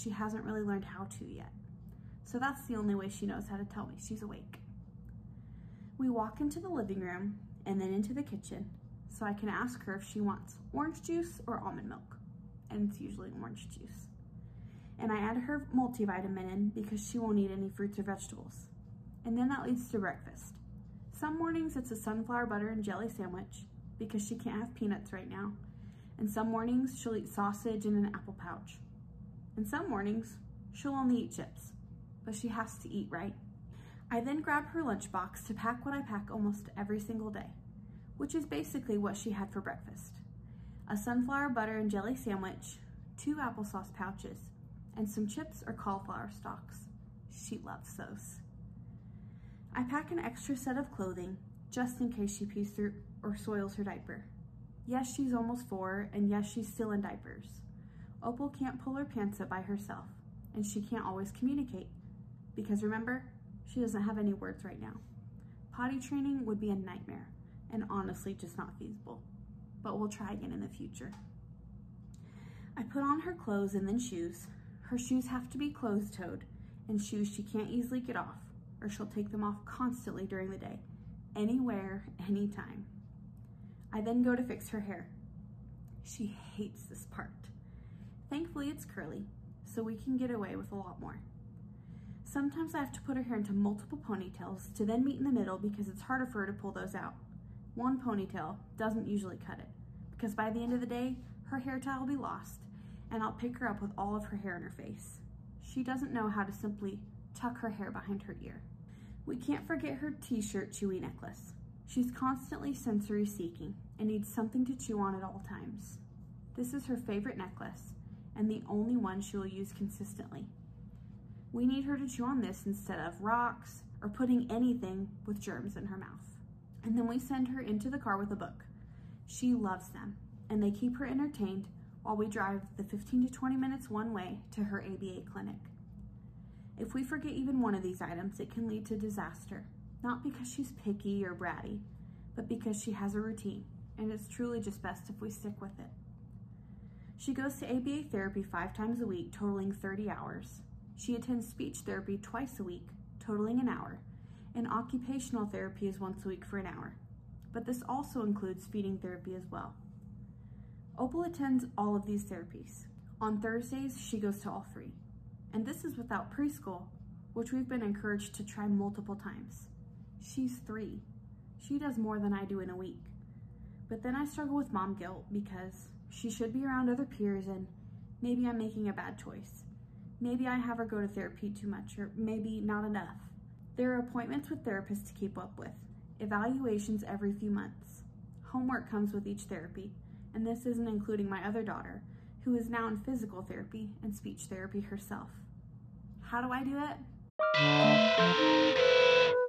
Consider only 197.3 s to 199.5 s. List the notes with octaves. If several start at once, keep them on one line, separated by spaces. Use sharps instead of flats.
D#5 D6 F6
D3 B4 C5
A3 D#5 E5
F3 C4 A4 A#4 C6 G6
D#4 C5
D#2 E4 B4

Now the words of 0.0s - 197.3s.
she hasn't really learned how to yet. So that's the only way she knows how to tell me she's awake. We walk into the living room and then into the kitchen so I can ask her if she wants orange juice or almond milk, and it's usually orange juice. And I add her multivitamin in because she won't eat any fruits or vegetables. And then that leads to breakfast. Some mornings it's a sunflower butter and jelly sandwich because she can't have peanuts right now. And some mornings she'll eat sausage in an apple pouch. And some mornings she'll only eat chips, but she has to eat, right? I then grab her lunchbox to pack what I pack almost every single day which is basically what she had for breakfast. A sunflower butter and jelly sandwich, two applesauce pouches, and some chips or cauliflower stalks. She loves those. I pack an extra set of clothing just in case she pees through or soils her diaper. Yes, she's almost four, and yes, she's still in diapers. Opal can't pull her pants up by herself, and she can't always communicate because remember, she doesn't have any words right now. Potty training would be a nightmare and honestly just not feasible, but we'll try again in the future. I put on her clothes and then shoes. Her shoes have to be closed-toed and shoes she can't easily get off or she'll take them off constantly during the day, anywhere, anytime. I then go to fix her hair. She hates this part. Thankfully it's curly, so we can get away with a lot more. Sometimes I have to put her hair into multiple ponytails to then meet in the middle because it's harder for her to pull those out. One ponytail doesn't usually cut it because by the end of the day, her hair tie will be lost and I'll pick her up with all of her hair in her face. She doesn't know how to simply tuck her hair behind her ear. We can't forget her t-shirt chewy necklace. She's constantly sensory seeking and needs something to chew on at all times. This is her favorite necklace and the only one she will use consistently. We need her to chew on this instead of rocks or putting anything with germs in her mouth and then we send her into the car with a book. She loves them, and they keep her entertained while we drive the 15 to 20 minutes one way to her ABA clinic. If we forget even one of these items, it can lead to disaster, not because she's picky or bratty, but because she has a routine, and it's truly just best if we stick with it. She goes to ABA therapy five times a week, totaling 30 hours. She attends speech therapy twice a week, totaling an hour, and occupational therapy is once a week for an hour, but this also includes feeding therapy as well. Opal attends all of these therapies. On Thursdays, she goes to all three. And this is without preschool, which we've been encouraged to try multiple times. She's three. She does more than I do in a week. But then I struggle with mom guilt because she should be around other peers and maybe I'm making a bad choice. Maybe I have her go to therapy too much or maybe not enough. There are appointments with therapists to keep up with, evaluations every few months. Homework comes with each therapy, and this isn't including my other daughter, who is now in physical therapy and speech therapy herself. How do I do it?